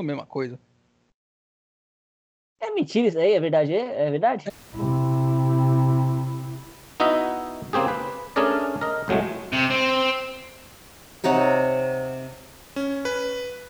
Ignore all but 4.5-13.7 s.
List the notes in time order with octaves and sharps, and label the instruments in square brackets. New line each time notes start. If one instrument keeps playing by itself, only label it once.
[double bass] C3 E4
[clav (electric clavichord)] B3 D#4 E4 F#4 D#5 E5
C#3 A#3 C4 G4 G#4
B4
A3 C#4 D4 G#4 A#4 D5
A#4 D#5
C2 A2 F#3 G#3 A3
[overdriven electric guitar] C3
C4
[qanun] C3 D#4 C#5 F#5
[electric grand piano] C#4
B4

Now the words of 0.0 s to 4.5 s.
a mesma coisa. É mentira isso aí, é verdade? É, é verdade?